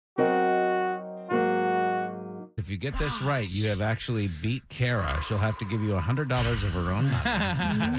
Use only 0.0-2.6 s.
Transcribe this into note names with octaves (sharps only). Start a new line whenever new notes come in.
F#3 C4 D#4 F#4 A#4 D#5
G#2 F#3 A#3 D#4 F#4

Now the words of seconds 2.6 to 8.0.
If you get this right, you have actually beat Kara. She'll have to give you $100 of her own money.